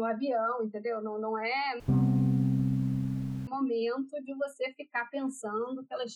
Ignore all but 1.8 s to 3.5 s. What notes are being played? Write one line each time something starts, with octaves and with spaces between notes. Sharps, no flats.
C3 G3 B3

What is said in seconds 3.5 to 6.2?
momento de você ficar pensando que elas